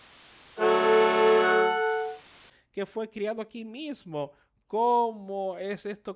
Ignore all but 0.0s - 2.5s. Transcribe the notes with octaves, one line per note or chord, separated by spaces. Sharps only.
F#3 A3 A4 F#5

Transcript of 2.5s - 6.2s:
que fue criado aquí mismo. ¿Cómo es esto?